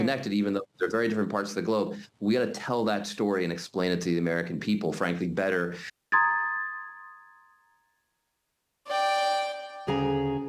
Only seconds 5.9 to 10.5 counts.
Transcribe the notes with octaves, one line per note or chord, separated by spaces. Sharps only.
A#5 C6 D#6 G#6 A6
D5 G5
D2 C#3 G#4 G#5 A#5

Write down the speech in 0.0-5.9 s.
connected even though they're very different parts of the globe. We got to tell that story and explain it to the american people frankly better